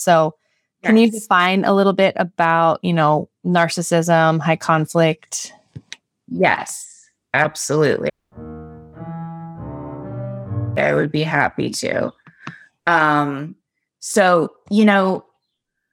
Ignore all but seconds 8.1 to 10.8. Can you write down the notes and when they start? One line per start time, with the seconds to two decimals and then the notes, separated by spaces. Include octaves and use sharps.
8.33 D#2
8.94 E3
9.56 D2 C3
10.04 B2 G3
10.44 A#1 G2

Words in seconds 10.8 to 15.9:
I would be happy to. Um, so, you know,